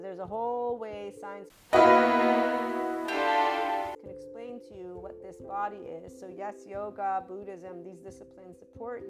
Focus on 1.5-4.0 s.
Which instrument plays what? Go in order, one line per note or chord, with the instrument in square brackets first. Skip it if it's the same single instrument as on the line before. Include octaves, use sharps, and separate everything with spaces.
[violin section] A#3 B3 [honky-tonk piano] E4 F#4 D#5 [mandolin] B4 F5
[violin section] D4 F4 A4 [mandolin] G4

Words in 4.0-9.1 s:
can explain to you what this body is. So, yes, yoga, Buddhism, these disciplines support